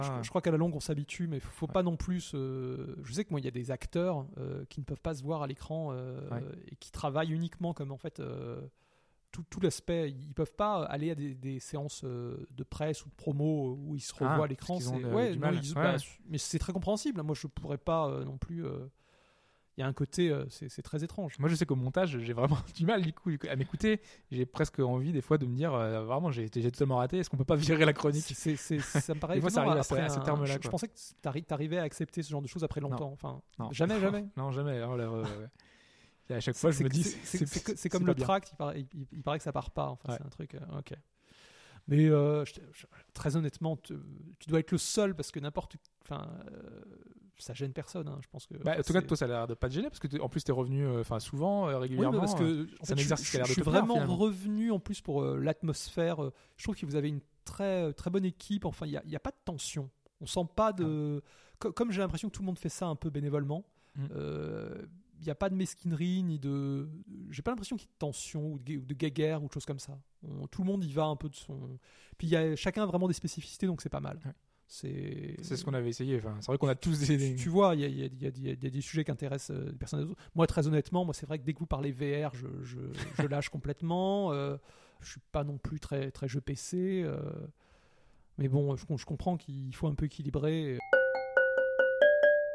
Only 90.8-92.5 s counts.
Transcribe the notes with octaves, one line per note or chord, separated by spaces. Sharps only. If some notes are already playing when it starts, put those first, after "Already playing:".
Already playing: G5
C5
G5
C5
C5
C5
D5
D5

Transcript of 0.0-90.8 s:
je- je crois qu'à la longue on s'habitue, mais faut Ouais. pas non plus. euh, je sais que moi il y a des acteurs euh, qui ne peuvent pas se voir à l'écran euh, Ouais. et qui travaillent uniquement comme en fait euh, tout, tout l'aspect. Ils peuvent pas aller à des, des séances euh, de presse ou de promo où ils se revoient Ah, à l'écran. ouais, Ouais. bah, mais c'est très compréhensible. Moi je pourrais pas euh, non plus. euh, il y a un côté, euh, c'est très étrange. Moi, je sais qu'au montage, j'ai vraiment du mal du coup à m'écouter. J'ai presque envie des fois de me dire, euh, vraiment, j'ai totalement raté. Est-ce qu'on peut pas virer la chronique C'est, c'est, ça me paraît fois, ça arrive à après à ce terme-là, Je, pensais que t'arri- t'arrivais à accepter ce genre de choses après longtemps. Enfin, Non. jamais, jamais. Non, jamais. Oh là, ouais, ouais. Et à chaque fois, je me dis, c'est- comme le tract, il paraît, il, il paraît que ça part pas. Enfin, Ouais. c'est un truc. euh, ok. Mais euh, je te- je- très honnêtement, te- tu dois être le seul parce que n'importe, enfin, euh, ça gêne personne. hein, je pense que. Bah, en tout cas, toi, ça a l'air de pas te gêner parce que en plus, t'es revenu, euh, enfin, souvent, Oui, régulièrement. mais parce que c'est un exercice qui a l'air de je suis te vraiment revenu en plus pour l'atmosphère. je trouve que vous avez une très très bonne équipe. Enfin, il y a, pas de tension. On sent pas de. co- Comme j'ai l'impression que tout le monde fait ça un peu bénévolement. Mm. euh, il n'y a pas de mesquinerie ni de. J'ai pas l'impression qu'il y ait de tension ou de, gue- ou de guéguerre ou de choses comme ça. On- tout le monde y va un peu de son. Puis il y a chacun a vraiment des spécificités, donc c'est pas mal. Ouais. C'est. Ce qu'on avait essayé. Enfin, c'est vrai qu'on a tous des. Tu, tu vois, il y a, y a- y y a- des sujets qui intéressent euh, des personnes. d'autres. Moi, très honnêtement, moi, c'est vrai que dès que vous parlez VR, je, je, je lâche complètement. Euh, je suis pas non plus très, très jeu PC. euh, mais bon, je, je comprends qu'il faut un peu équilibrer.